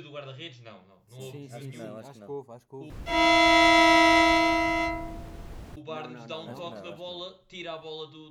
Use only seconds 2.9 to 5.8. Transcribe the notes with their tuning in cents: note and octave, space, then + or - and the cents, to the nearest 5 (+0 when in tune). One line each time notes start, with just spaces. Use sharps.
E4 -20 F5 -40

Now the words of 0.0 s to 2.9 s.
do guarda-redes? Não, não. Não houve sim, desvio acho Acho que houve, acho que houve.